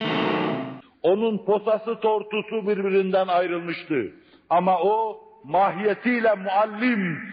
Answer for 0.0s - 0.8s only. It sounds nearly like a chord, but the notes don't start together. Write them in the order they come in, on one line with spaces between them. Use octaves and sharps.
A3 D#3 F#3 C3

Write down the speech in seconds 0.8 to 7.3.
Onun posası tortusu birbirinden ayrılmıştı. Ama o mahiyetiyle muallim